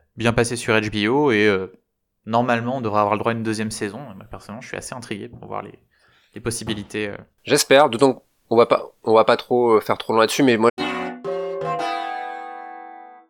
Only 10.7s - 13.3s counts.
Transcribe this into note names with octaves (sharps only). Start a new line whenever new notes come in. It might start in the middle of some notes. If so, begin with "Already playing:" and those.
F2 B3 D4 F#4
F3 G4 C#5
D#2 C4 B4 F5
A3 B3 E4 G5 F6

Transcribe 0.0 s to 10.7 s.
bien passé sur HBO et euh, normalement on devrait avoir le droit à une deuxième saison. personnellement je suis assez intrigué pour voir les, possibilités. Euh. J'espère, d'autant on va pas on va pas trop faire trop loin là-dessus mais moi